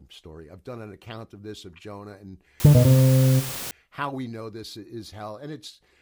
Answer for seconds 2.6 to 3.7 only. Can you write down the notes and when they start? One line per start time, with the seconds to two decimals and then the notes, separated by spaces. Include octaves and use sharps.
2.64 D3
2.75 B2
2.85 C3